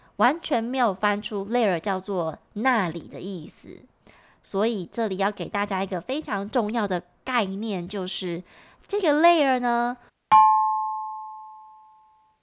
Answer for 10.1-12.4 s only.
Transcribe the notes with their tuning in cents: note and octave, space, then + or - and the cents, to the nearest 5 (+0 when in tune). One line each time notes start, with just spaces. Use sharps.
A5 -25 C6 +35